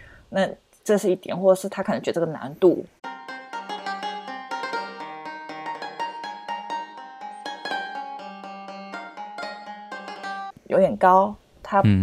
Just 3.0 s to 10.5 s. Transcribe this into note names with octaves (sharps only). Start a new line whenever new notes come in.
C4 A#4
C4 C5
G3 A#4
G#4
G3
G4
G3 G#4
C4
C4 A#4
C5
G3 A#4
D#3
D#4
D#3
A#5
D#3
G#5
D#4 A#5
G#3 G#5
G#3 A#5
D#4 A#5
C4
G#3
D#4 G#5
G#5
G#3 G5
C#4
G3
G3
G3
D#4 F5
G#3
F5
G#3 D#5
G#3
G3 C5
G#4
G3
G4